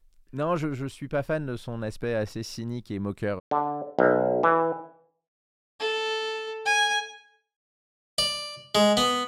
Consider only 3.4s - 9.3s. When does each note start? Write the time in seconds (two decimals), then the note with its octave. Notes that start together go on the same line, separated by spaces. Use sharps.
3.51 D3
3.99 B1
4.43 E3
5.80 A4
6.66 G#5
8.18 D5
8.75 G#3
8.97 B3